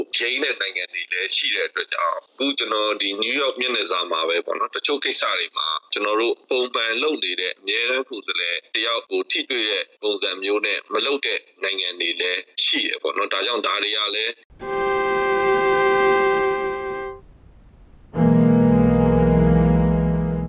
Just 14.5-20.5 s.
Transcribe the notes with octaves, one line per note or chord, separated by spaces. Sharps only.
G4 C5
B1 E3 G#3 A#3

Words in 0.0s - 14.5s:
ဂျိန်းတဲ့နိုင်ငံတွေလည်းရှိတဲ့အတွက်ကြောင့်ခုကျွန်တော်ဒီနယူးယောက်မြို့နယ်စာမှာပဲပေါ့နော်တချို့ကိစ္စတွေမှာကျွန်တော်တို့ပုံပန်လုပ်နေတဲ့အများအားကိုယ်စားလှယ်တယောက်ကိုထိတွေ့တဲ့ပုံစံမျိုးနဲ့မလုပ်တဲ့နိုင်ငံတွေလည်းရှိတယ်ပေါ့နော်ဒါကြောင့်ဒါတွေကလည်း